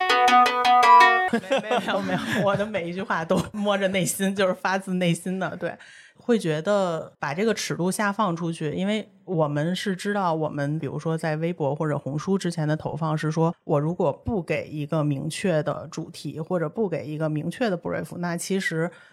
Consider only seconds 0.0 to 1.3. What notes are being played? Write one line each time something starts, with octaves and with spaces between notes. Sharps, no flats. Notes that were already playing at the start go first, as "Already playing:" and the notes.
Already playing: F#4
B3
B3
B3
B3
A#3 B5
F#4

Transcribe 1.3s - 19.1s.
没没有没有，我的每一句话都摸着内心，就是发自内心的，对，会觉得把这个尺度下放出去，因为我们是知道，我们比如说在微博或者红书之前的投放是说，我如果不给一个明确的主题，或者不给一个明确的 brief，那其实。